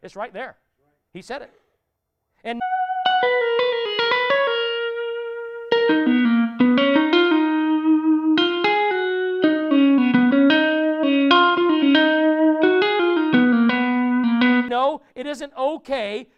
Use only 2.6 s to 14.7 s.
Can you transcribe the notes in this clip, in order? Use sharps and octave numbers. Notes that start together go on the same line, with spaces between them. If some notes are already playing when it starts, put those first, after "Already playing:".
Already playing: F#5
F#5
B4
A#4
B4
A#4
G#4
A#4
B4
C#5
A#4
A#4
D#4
B3
A#3
B3
C#4
D#4
F4
D#4
F4
G#4
F#4
D#4
C#4
B3
B3
C#4
D#4
C#4
F4
F4
D#4
C#4
D#4
F#4
G#4
F4
D#4
B3
A#3
B3
A#3
B3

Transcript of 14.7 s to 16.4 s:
no, it isn't okay